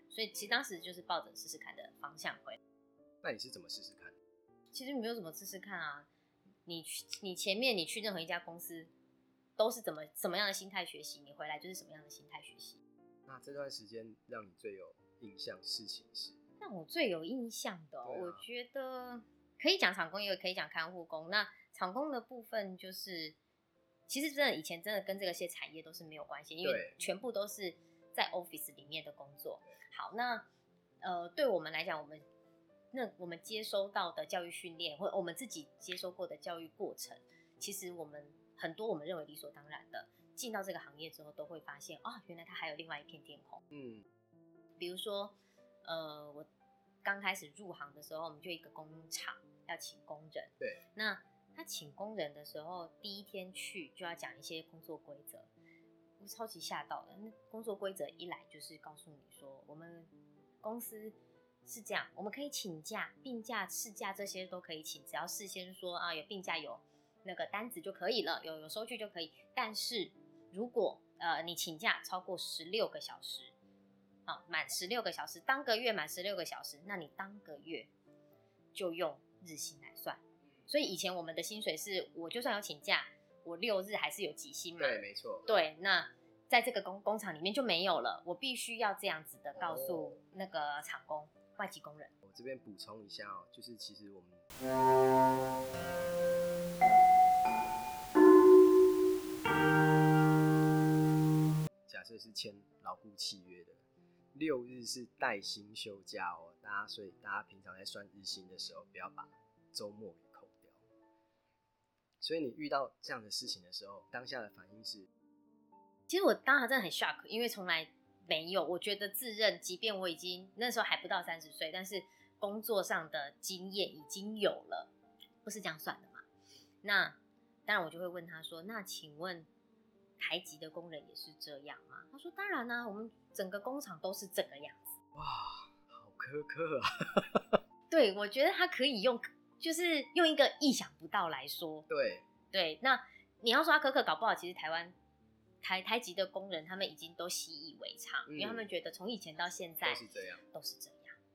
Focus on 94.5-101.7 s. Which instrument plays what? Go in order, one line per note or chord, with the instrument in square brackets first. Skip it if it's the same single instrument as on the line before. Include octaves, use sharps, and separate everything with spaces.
[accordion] C3
[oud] F3
[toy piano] F#5
A5
D#4 F#4
[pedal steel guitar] D#3 G4 A#4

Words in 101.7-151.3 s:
假设是签劳雇契约的，六日是带薪休假哦，大家所以大家平常在算日薪的时候，不要把周末扣掉。所以你遇到这样的事情的时候，当下的反应是？其实我当时真的很 shock，因为从来 没有，我觉得自认，即便我已经那时候还不到三十岁，但是工作上的经验已经有了，不是这样算的嘛？那当然，我就会问他说：“那请问台籍的工人也是这样吗？”他说：“当然啦、啊，我们整个工厂都是这个样子。”哇，好苛刻啊！对，我觉得他可以用，就是用一个意想不到来说。对对，那你要说他苛刻，搞不好其实台湾。台台籍的工人，他们已经都习以为常，嗯，因为他们觉得从以前到现在都是这样，都是这样。